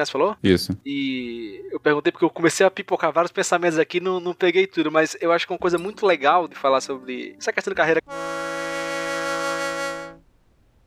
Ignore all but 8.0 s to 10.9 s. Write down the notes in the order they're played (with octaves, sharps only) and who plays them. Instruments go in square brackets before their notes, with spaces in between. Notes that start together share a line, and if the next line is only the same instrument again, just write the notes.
[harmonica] E3 C#4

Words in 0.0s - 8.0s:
Você falou? Isso. E eu perguntei porque eu comecei a pipocar vários pensamentos aqui, não, não peguei tudo, mas eu acho que uma coisa muito legal de falar sobre essa questão de carreira